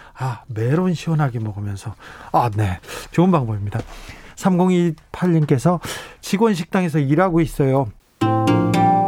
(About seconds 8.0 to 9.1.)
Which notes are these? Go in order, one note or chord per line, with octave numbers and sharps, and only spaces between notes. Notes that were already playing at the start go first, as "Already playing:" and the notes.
A2 C4
A#1 A#3
A#1 G3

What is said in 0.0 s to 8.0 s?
아, 메론 시원하게 먹으면서. 아, 네. 좋은 방법입니다. 3028님께서 직원 식당에서 일하고 있어요.